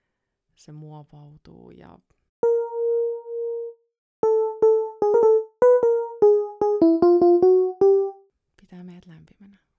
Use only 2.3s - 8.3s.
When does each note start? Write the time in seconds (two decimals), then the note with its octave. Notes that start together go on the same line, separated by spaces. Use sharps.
2.43 A#4
4.23 A4
4.62 A4
5.02 G#4
5.14 A#4
5.23 A4
5.62 B4
5.83 A#4
6.22 G#4
6.61 G#4
6.82 E4
7.02 F4
7.22 F4
7.42 F#4
7.81 G4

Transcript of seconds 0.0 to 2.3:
se muovautuu ja